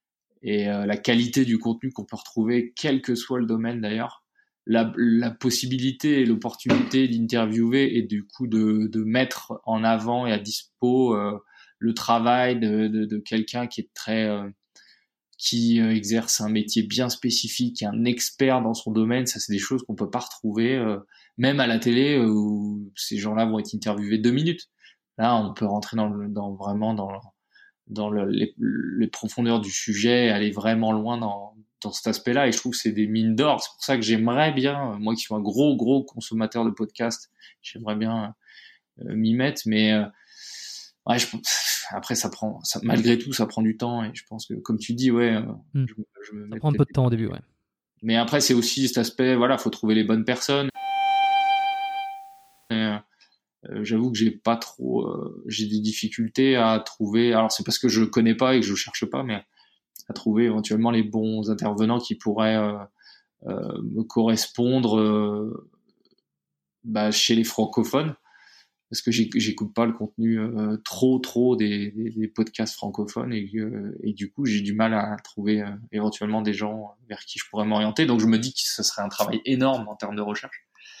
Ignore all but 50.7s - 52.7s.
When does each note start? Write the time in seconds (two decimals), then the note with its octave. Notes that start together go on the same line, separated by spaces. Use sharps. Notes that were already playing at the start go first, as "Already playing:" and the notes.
50.81 G5